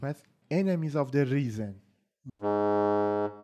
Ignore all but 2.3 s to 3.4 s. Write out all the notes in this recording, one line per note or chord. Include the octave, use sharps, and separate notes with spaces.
G#2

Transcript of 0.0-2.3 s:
هست enemies of the reason.